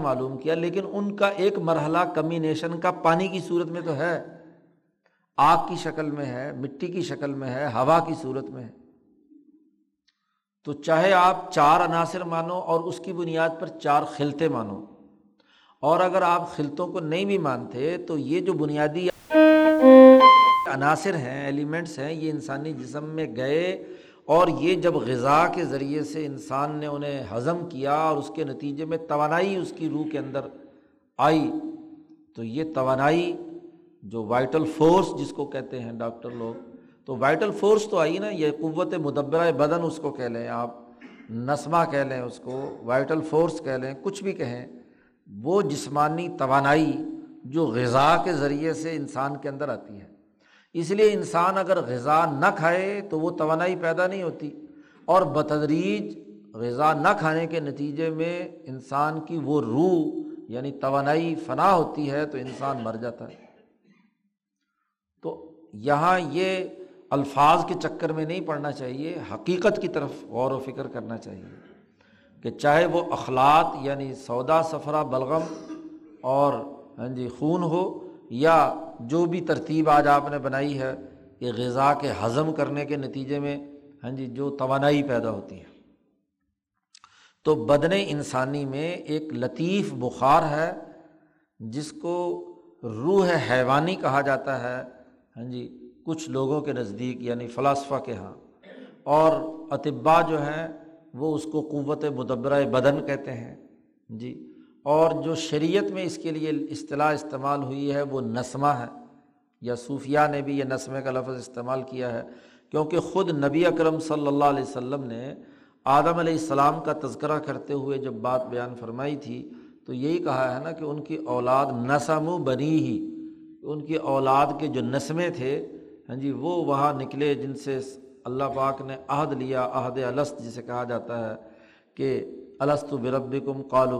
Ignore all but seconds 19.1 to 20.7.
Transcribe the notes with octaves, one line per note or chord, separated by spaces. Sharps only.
D#4
C4
C6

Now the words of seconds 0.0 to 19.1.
معلوم کیا، لیکن ان کا ایک مرحلہ کمبینیشن کا پانی کی صورت میں تو ہے۔ آگ کی شکل میں ہے، مٹی کی شکل میں ہے، ہوا کی صورت میں ہے۔ تو چاہے آپ چار عناصر مانو اور اس کی بنیاد پر چار خلتے مانو۔ اور اگر آپ خلطوں کو نہیں بھی مانتے، تو یہ جو بنیادی